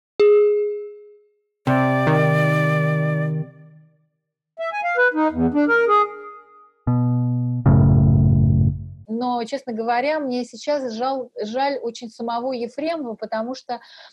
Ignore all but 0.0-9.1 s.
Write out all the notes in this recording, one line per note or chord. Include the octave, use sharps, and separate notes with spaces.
G#4
C3 D5
D#3
E5
G#5
F5
B4
D#4
E2
D4
A#4
G#4
B2
G#1 F#2 A2 C#3